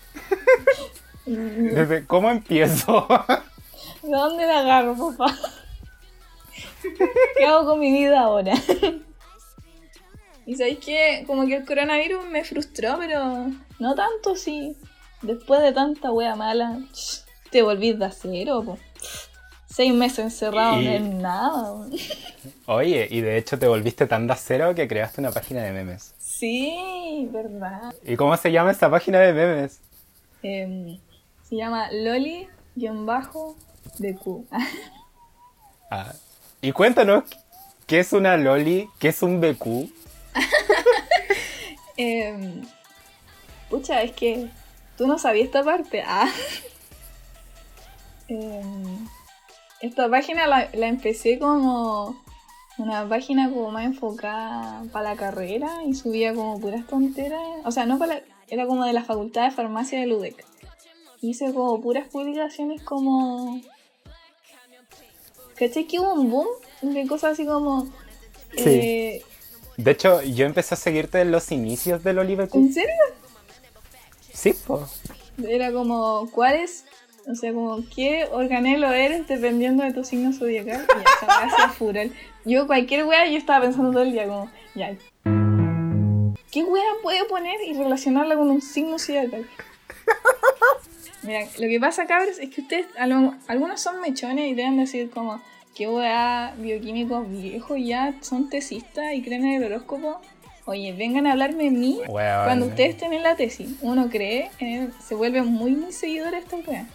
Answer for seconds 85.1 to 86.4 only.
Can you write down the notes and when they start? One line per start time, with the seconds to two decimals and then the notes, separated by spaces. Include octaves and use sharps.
85.26 G#2 E4
85.59 E3
85.91 G#2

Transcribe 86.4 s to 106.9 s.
¿qué wea puedo poner y relacionarla con un signo zodiacal? Mira, lo que pasa, cabros, es que ustedes, lo- algunos son mechones y deben decir, como, ¿qué wea bioquímicos viejos ya son tesistas y creen en el horóscopo? Oye, vengan a hablarme de mí cuando ustedes tienen la tesis, uno cree, eh, se vuelve muy, muy seguidor de esta wea.